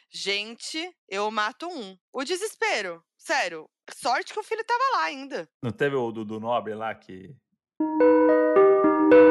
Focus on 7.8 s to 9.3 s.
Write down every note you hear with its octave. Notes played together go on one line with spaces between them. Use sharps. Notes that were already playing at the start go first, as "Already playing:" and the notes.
Already playing: D#4
B4
D#5
G4
D#4
B4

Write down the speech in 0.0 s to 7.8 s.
Gente, eu mato um. O desespero. Sério, sorte que o filho tava lá ainda. Não teve o do, Nobre lá que